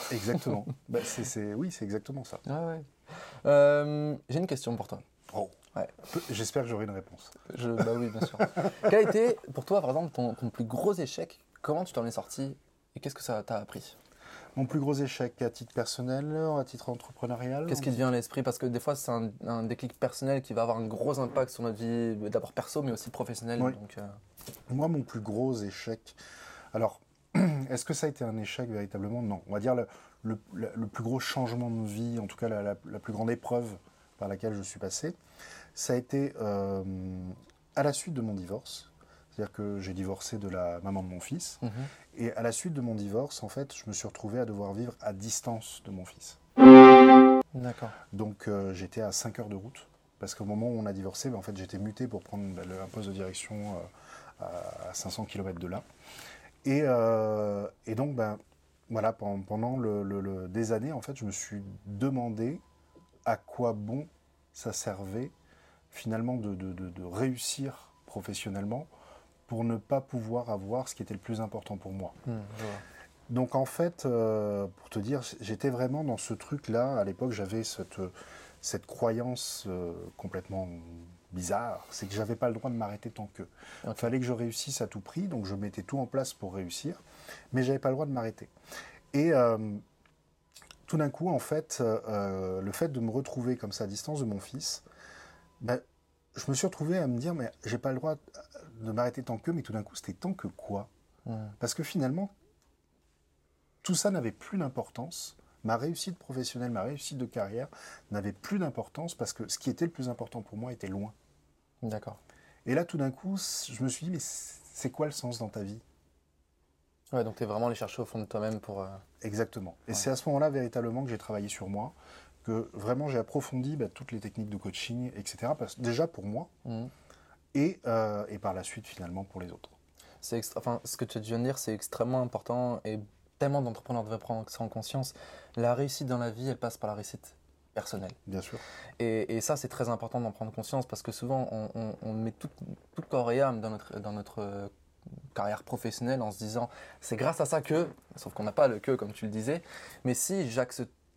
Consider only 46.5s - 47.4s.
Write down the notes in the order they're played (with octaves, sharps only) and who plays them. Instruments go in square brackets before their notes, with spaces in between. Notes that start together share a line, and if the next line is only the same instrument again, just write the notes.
[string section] C4 G4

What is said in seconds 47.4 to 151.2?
D'accord. Donc euh, j'étais à 5 heures de route. Parce qu'au moment où on a divorcé, ben, en fait, j'étais muté pour prendre ben, un poste de direction euh, à, à 500 km de là. Et, euh, et donc, ben, voilà, pendant, pendant le- le- le- des années, en fait, je me suis demandé à quoi bon ça servait finalement de, de- de- de réussir professionnellement pour ne pas pouvoir avoir ce qui était le plus important pour moi. Hmm. Donc en fait, euh, pour te dire, j'étais vraiment dans ce truc-là. À l'époque, j'avais cette, cette croyance euh, complètement bizarre, c'est que j'avais pas le droit de m'arrêter tant que. Il fallait que je réussisse à tout prix, donc je mettais tout en place pour réussir, mais j'avais pas le droit de m'arrêter. Et euh, tout d'un coup, en fait, euh, euh, le fait de me retrouver comme ça à distance de mon fils, ben, je me suis retrouvé à me dire, mais j'ai pas le droit de m'arrêter tant que, mais tout d'un coup, c'était tant que quoi? Parce que finalement, tout ça n'avait plus d'importance. Ma réussite professionnelle, ma réussite de carrière n'avait plus d'importance parce que ce qui était le plus important pour moi était loin. D'accord. Et là, tout d'un coup, je me suis dit, mais c'est quoi le sens dans ta vie? Ouais, donc tu es vraiment allé chercher au fond de toi-même pour. euh, Exactement. Et Ouais. c'est à ce moment-là, véritablement, que j'ai travaillé sur moi, que vraiment j'ai approfondi bah, toutes les techniques de coaching, etc. Parce, déjà pour moi, hmm. et, euh, et par la suite, finalement, pour les autres. C'est enfin, ce que tu viens de dire, c'est extrêmement important et tellement d'entrepreneurs devraient prendre ça en conscience. La réussite dans la vie, elle passe par la réussite personnelle. Bien sûr. Et, et ça, c'est très important d'en prendre conscience parce que souvent, on, on- on met tout, tout corps et âme dans notre, dans notre euh, carrière professionnelle en se disant c'est grâce à ça que, sauf qu'on n'a pas le que comme tu le disais, mais si j'axe